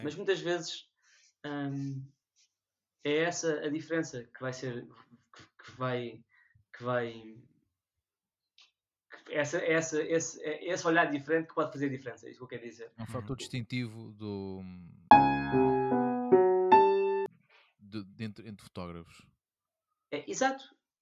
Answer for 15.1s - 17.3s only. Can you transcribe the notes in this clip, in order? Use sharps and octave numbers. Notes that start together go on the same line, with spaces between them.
C#2 G#5
C3
B3
F#3
G3 A5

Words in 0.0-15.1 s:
Mas muitas vezes um, é essa a diferença que vai ser que, que vai que vai essa, essa, esse, esse olhar diferente que pode fazer diferença, é isso que eu quero dizer. É um fator distintivo do,